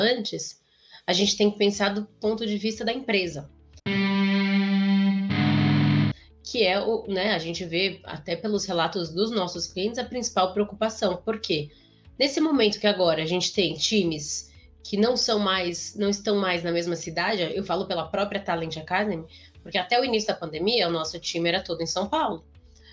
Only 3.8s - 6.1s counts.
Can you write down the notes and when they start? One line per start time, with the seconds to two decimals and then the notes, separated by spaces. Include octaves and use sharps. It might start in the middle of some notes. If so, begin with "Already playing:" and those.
3.87 G3
5.30 G#2 D3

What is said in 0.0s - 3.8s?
antes, a gente tem que pensar do ponto de vista da empresa,